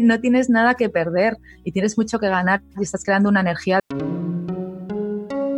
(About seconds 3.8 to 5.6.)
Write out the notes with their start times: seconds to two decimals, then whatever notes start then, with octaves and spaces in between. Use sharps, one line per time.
3.90 C#3
4.00 D#3
4.09 F3
4.48 F#3
4.90 G#3
5.30 C#4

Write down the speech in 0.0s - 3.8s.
no tienes nada que perder y tienes mucho que ganar y estás creando una energía